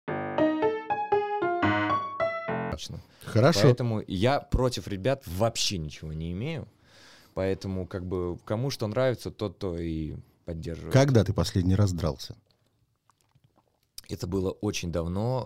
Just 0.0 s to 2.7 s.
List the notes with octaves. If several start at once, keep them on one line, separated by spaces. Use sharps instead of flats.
G1
D#4
A4
G#5
G#4
F4
G#2
C#6
E5
F1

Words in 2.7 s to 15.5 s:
точно. Хорошо. Поэтому я против ребят вообще ничего не имею. Поэтому, как бы, кому что нравится, тот то и поддерживает. Когда ты последний раз дрался? Это было очень давно.